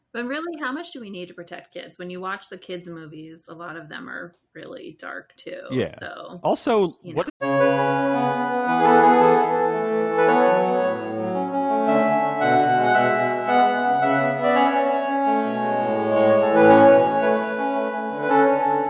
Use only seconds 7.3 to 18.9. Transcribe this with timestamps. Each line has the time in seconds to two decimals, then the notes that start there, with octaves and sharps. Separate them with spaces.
7.42 C#3 C#5
7.60 C#3 B4
7.78 C#4
7.96 C#3
8.13 B3
8.31 B3
8.49 B3
8.67 E3 B4
8.79 G#4
8.84 B3 A4
9.02 B3 G#4
9.20 E3 A4
9.38 E3
9.56 E3
9.73 A3
9.91 E3
10.09 E3
10.18 B4
10.26 B3 C#5
10.45 F#3
10.63 B3
10.80 A2
10.98 A2
11.16 F#3
11.34 C#4
11.52 C#4
11.69 A3
11.87 D3 E5
12.05 D3
12.23 D3
12.41 B2 F#5
12.59 B2
12.76 G#3
12.83 F#5
12.94 B2 E5
13.12 B2
13.29 G#3
13.47 B3 F#5
13.65 B3
13.83 C#3
14.02 C#3 E5
14.19 B3
14.37 B3
14.43 D5
14.55 C#4 C#5
14.73 C#4
14.91 C#4
15.09 C#4
15.26 A3
15.44 B2
15.61 G#3
15.80 A2
15.97 G#3
16.15 A2 C#5
16.33 A2
16.42 A4
16.50 E3
16.56 B4
16.68 C#4 C#5
16.86 B2
17.05 A3
17.21 A3 B4
17.40 A3
17.58 C#4
17.75 A3
17.93 A3
18.11 D3
18.22 B4
18.28 C#4 A4
18.47 D3
18.65 D3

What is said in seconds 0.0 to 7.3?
But really, how much do we need to protect kids? When you watch the kids' movies, a lot of them are really dark too. Yeah. So Also, what know.